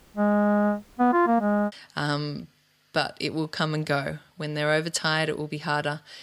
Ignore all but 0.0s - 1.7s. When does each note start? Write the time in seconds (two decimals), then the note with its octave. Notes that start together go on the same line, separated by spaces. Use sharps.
0.17 G#3
0.99 B3
1.13 F4
1.27 A#3
1.41 G#3